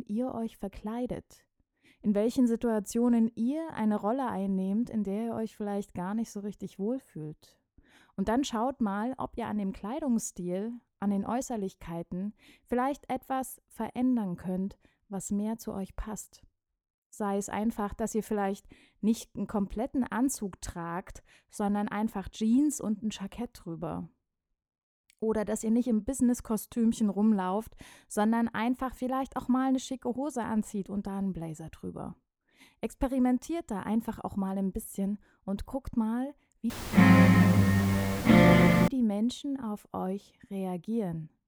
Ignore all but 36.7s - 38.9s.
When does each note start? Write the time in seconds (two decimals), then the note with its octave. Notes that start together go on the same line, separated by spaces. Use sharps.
36.92 G#2 F3 F#3 G#3 C4
37.52 G2
38.24 D2 B2 F3 D4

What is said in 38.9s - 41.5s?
die Menschen auf euch reagieren